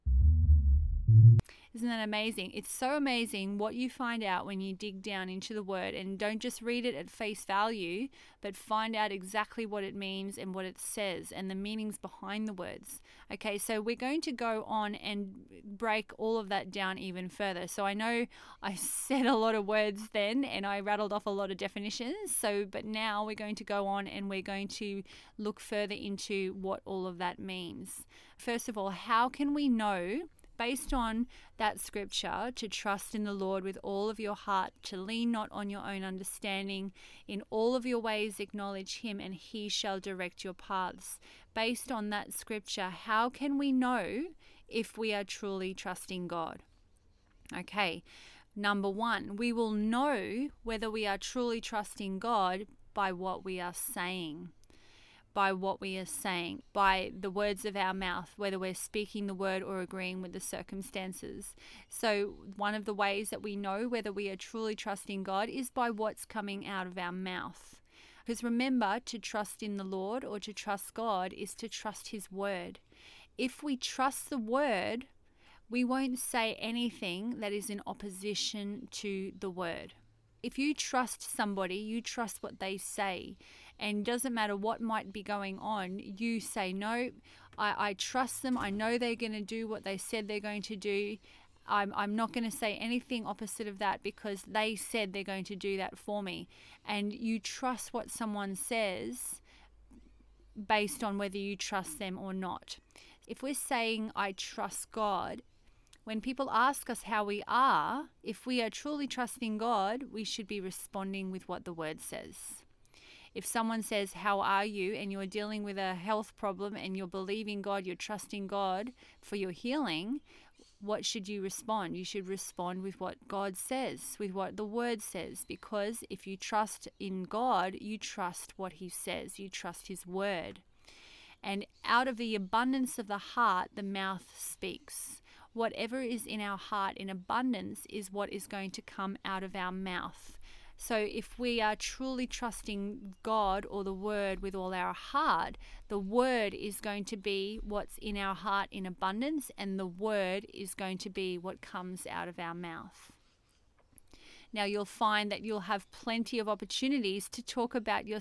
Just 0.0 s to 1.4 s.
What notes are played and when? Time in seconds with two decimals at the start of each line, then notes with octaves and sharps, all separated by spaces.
0.06 C2
0.21 D#2
0.44 C#2
0.72 E1
1.08 A2
1.22 A#2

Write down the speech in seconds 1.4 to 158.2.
Isn't that amazing? It's so amazing what you find out when you dig down into the word and don't just read it at face value, but find out exactly what it means and what it says and the meanings behind the words. Okay, so we're going to go on and break all of that down even further. So I know I said a lot of words then and I rattled off a lot of definitions. So, but now we're going to go on and we're going to look further into what all of that means. First of all, how can we know based on that scripture, to trust in the Lord with all of your heart, to lean not on your own understanding, in all of your ways acknowledge Him, and He shall direct your paths. Based on that scripture, how can we know if we are truly trusting God? Okay, number one, we will know whether we are truly trusting God by what we are saying by what we are saying, by the words of our mouth, whether we're speaking the word or agreeing with the circumstances. So, one of the ways that we know whether we are truly trusting God is by what's coming out of our mouth. Because remember, to trust in the Lord or to trust God is to trust His word. If we trust the word, we won't say anything that is in opposition to the word if you trust somebody, you trust what they say. And doesn't matter what might be going on, you say, No, I, I trust them. I know they're going to do what they said they're going to do. I'm, I'm not going to say anything opposite of that because they said they're going to do that for me. And you trust what someone says based on whether you trust them or not. If we're saying, I trust God, when people ask us how we are, if we are truly trusting God, we should be responding with what the word says. If someone says, How are you? and you're dealing with a health problem and you're believing God, you're trusting God for your healing, what should you respond? You should respond with what God says, with what the word says, because if you trust in God, you trust what He says, you trust His word. And out of the abundance of the heart, the mouth speaks whatever is in our heart in abundance is what is going to come out of our mouth. So, if we are truly trusting God or the Word with all our heart, the Word is going to be what's in our heart in abundance, and the Word is going to be what comes out of our mouth. Now, you'll find that you'll have plenty of opportunities to talk about your